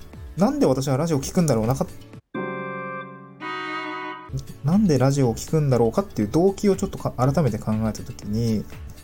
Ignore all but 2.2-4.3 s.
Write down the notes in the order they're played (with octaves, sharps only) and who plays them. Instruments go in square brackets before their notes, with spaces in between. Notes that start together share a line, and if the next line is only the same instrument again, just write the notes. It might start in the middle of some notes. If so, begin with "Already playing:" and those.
[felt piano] C#3 F#3 G3 [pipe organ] C5 D6
[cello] D#4 [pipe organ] F#4 B5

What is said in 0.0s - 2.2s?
なんで私はラジオを聞くんだろうなか、